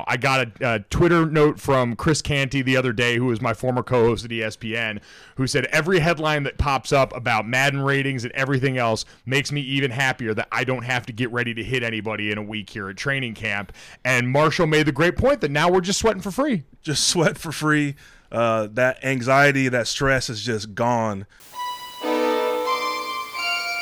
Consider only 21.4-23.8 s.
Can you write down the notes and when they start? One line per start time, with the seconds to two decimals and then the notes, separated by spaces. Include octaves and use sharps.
21.53 B5
22.02 B3 D#4 A4 D5
22.64 C6 D6
23.36 F5 F6 C#7 D7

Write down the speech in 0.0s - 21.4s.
I got a, a Twitter note from Chris Canty the other day, who is my former co-host at ESPN, who said every headline that pops up about Madden ratings and everything else makes me even happier that I don't have to get ready to hit anybody in a week here at training camp. And Marshall made the great point that now we're just sweating for free. Just sweat for free. Uh, that anxiety, that stress is just gone.